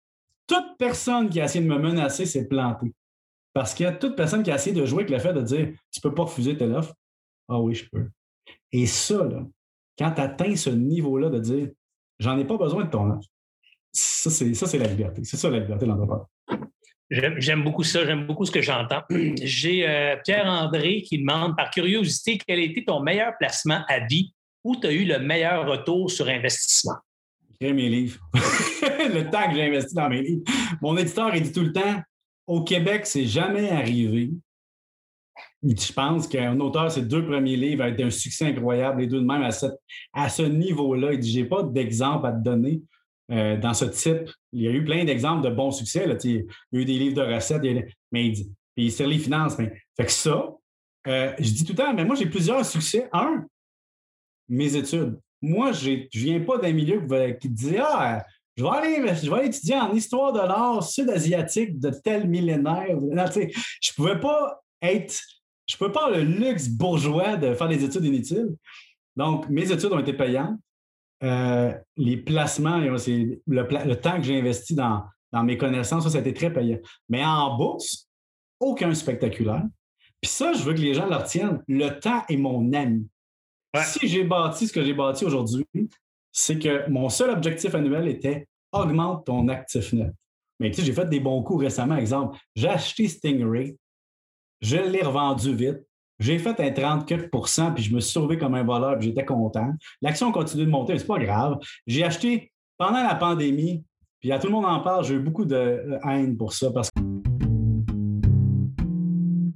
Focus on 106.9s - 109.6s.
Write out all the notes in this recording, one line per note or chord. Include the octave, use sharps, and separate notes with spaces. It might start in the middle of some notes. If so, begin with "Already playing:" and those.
G2 G3
B2
A#1 A2
G#2
G2 C3
D#3 F3